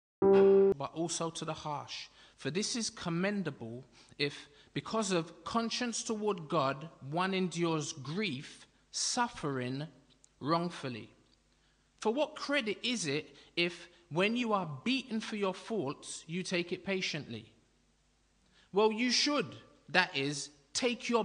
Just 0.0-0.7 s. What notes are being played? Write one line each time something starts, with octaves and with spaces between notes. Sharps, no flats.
G3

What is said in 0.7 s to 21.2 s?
but also to the harsh. For this is commendable if, because of conscience toward God, one endures grief, suffering wrongfully. For what credit is it if, when you are beaten for your faults, you take it patiently? Well, you should, that is, take your